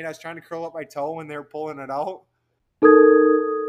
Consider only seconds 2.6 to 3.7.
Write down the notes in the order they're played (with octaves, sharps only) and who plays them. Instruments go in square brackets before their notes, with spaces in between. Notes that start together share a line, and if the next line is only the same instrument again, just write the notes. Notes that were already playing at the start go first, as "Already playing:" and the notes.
[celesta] D#4 A4 A#4 D#6 G#6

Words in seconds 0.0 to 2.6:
I was trying to curl up my toe when they were pulling it out.